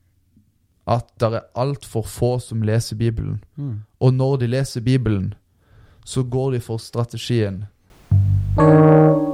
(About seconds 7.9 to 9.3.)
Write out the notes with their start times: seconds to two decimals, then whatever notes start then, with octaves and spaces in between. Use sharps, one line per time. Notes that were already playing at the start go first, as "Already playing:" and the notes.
8.11 G1
8.58 D#3 D4 C#5